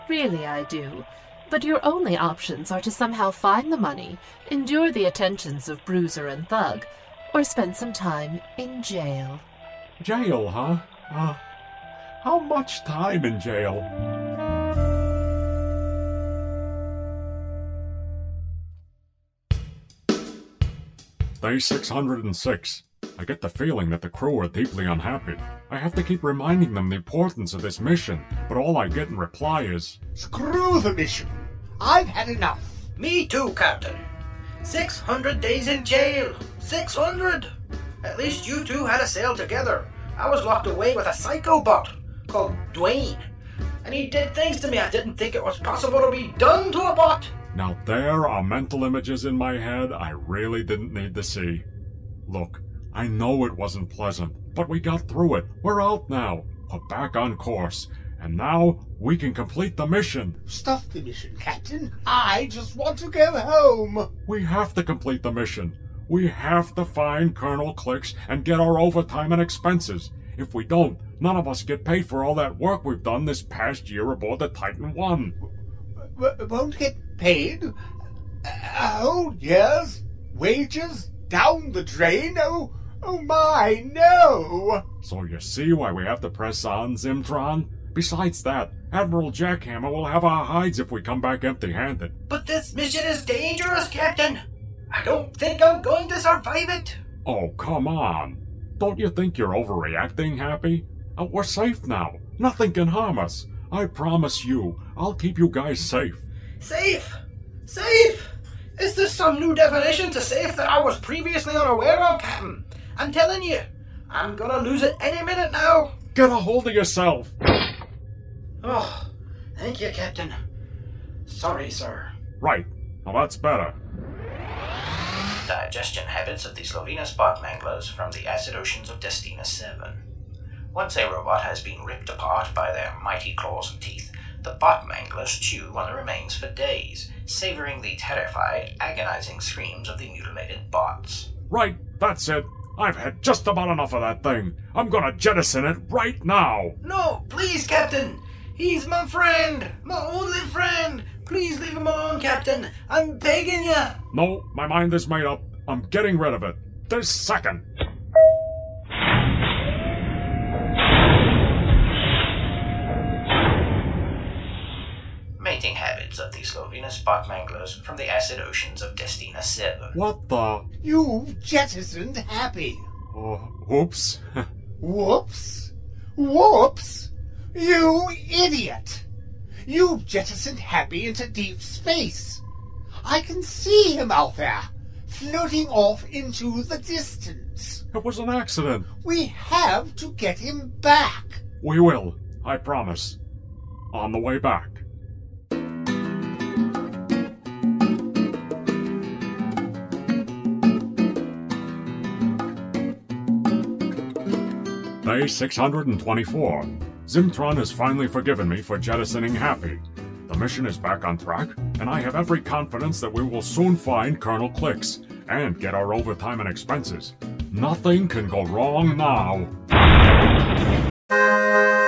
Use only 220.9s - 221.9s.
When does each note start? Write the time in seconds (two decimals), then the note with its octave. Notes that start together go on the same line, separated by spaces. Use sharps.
221.10 G#3 C5 D#5
221.31 G#3
221.53 G#3